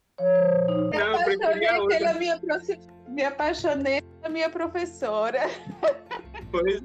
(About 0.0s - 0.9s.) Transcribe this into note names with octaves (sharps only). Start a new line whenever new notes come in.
F3 C#5
C5
A#2
D#4